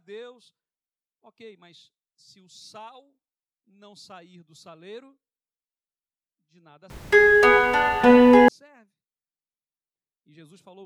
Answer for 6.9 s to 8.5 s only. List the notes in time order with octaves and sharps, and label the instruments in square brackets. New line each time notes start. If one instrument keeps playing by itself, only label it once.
[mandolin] G#4
B3
D4
[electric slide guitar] B3 [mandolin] B4
[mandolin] G#4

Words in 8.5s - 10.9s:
serve. E Jesus falou